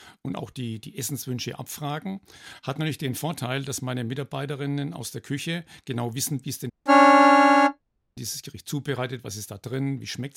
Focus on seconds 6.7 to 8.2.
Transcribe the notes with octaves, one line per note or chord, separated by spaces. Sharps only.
C#4 D4 C#5 F6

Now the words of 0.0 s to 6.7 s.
und auch die, die Essenswünsche abfragen. Hat natürlich den Vorteil, dass meine Mitarbeiterinnen aus der Küche genau wissen, wie ist denn